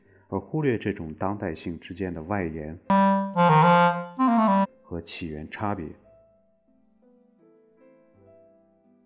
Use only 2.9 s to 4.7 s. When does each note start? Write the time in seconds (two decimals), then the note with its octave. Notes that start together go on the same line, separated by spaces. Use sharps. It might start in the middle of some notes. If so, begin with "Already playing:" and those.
Already playing: G3
3.36 F3
3.49 D#3
3.63 F3
4.19 C4
4.28 A#3
4.38 A3
4.48 G3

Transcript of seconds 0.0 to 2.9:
而忽略这种当代性之间的外延